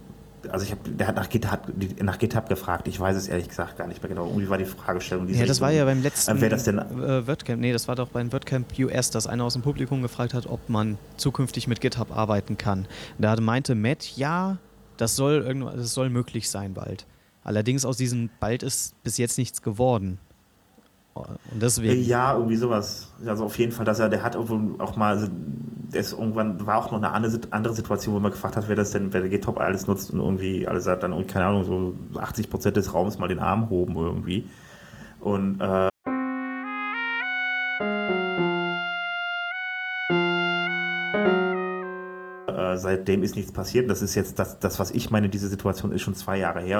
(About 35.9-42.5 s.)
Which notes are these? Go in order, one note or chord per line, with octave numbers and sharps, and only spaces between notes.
C4 F#4
G#4
A#4
F#5
G#3 F5
F#3
F3
F#5
F3 F5
F#5
G#3
F#3 F5
D#5
C5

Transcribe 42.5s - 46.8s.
äh, seitdem ist nichts passiert. Das ist jetzt das, das, was ich meine, diese Situation ist schon zwei Jahre her